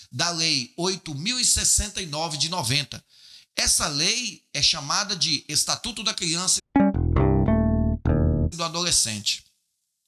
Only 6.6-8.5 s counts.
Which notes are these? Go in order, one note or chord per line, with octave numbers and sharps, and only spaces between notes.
G3 C#4
E1
C2 G2
D#1 A3
E1 D#2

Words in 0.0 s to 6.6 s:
da Lei 8069 de 90. Essa lei é chamada de Estatuto da Criança